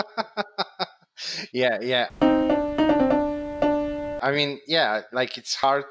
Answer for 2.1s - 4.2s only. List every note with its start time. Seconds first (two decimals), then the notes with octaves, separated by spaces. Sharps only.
2.22 C4 D#4
2.50 D4
2.78 D#4
2.89 D4
3.00 C4
3.10 D4
3.62 D4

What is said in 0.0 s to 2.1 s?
yeah, yeah.